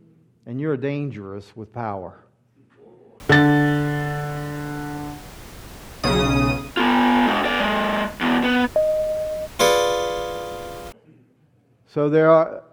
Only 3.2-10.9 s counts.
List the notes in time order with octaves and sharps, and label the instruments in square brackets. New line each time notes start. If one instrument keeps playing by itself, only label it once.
[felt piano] D3 A6
[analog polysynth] B1 C#3 D#6
[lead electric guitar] B3 F4
G#3 D4
B3 D5
G#3 A#3
E2 B2
B3
[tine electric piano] D#5
[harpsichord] F4 G#4 B4 D5 F#5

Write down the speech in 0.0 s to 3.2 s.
And you're dangerous with power.